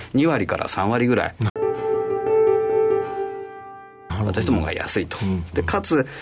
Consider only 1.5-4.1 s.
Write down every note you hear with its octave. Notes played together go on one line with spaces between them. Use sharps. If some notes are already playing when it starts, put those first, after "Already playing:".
A4
G4
A4
G4
G4
A4
G4
A4
G4